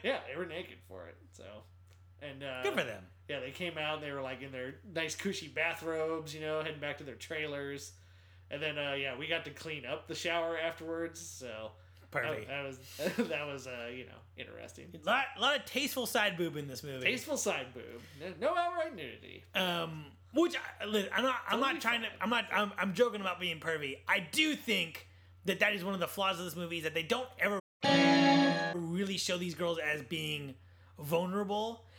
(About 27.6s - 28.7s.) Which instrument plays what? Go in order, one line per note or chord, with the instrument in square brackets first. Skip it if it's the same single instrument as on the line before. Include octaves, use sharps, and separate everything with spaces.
[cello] E3 F#3 [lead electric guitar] C#4 [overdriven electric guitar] B4 D5 [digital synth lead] G#5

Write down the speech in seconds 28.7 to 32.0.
really show these girls as being vulnerable.